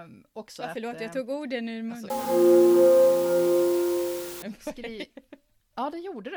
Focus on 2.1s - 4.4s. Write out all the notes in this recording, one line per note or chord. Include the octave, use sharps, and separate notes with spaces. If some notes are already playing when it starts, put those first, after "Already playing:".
Already playing: A#3 C4 G#4
A#2 F3
C3 F3
C3 F3 A#4